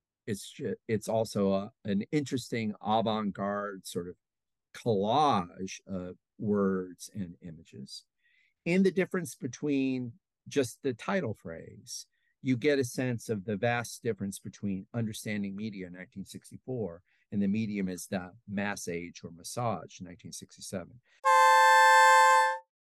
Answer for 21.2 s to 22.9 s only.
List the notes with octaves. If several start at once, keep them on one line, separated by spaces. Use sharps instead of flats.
C5 A5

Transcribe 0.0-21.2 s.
it's it's also a, an interesting avant-garde sort of collage of words and images. And the difference between just the title phrase you get a sense of the vast difference between understanding media in 1964 and the medium is the mass age or massage in 1967.